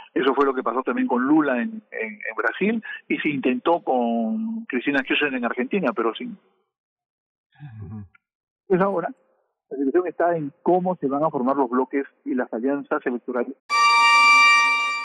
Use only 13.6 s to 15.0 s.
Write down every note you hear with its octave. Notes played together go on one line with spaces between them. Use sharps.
A#5 D6